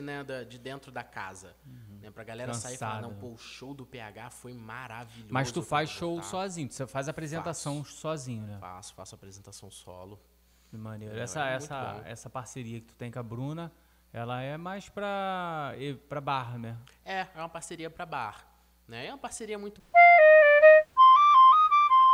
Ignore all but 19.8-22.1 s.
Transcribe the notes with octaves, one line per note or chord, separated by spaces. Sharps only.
F5
D#5
D5
D#5
C6
D6
C6
D#6
D6
C6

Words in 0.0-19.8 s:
né, da- de dentro da casa. Né, pra galera sair e falar, Cansada. não, pô, o show do PH foi maravilhoso. Mas tu faz show voltar." sozinho, você faz apresentação sozinho, né? Faço, faço apresentação solo. Que maneiro. Essa, é essa, bom. essa parceria que tu tem com a Bruna, ela é mais pra, pra bar, né? É, é uma parceria pra bar. Né? É uma parceria muito